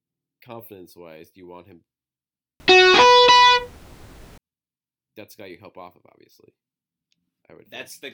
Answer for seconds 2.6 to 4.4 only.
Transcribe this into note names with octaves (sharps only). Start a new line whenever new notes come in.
F#4
G#4
B4
B4